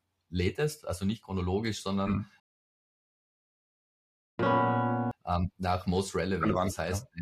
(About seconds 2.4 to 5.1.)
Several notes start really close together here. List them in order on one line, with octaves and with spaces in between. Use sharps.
A#2 C#4 B3